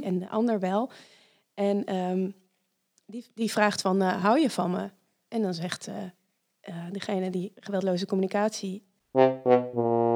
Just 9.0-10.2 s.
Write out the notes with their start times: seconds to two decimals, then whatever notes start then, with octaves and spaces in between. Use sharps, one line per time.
9.16 C3
9.45 B2
9.76 A#2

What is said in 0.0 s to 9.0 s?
en de ander wel. En um, die, die vraagt van, uh, hou je van me? En dan zegt uh, degene die geweldloze communicatie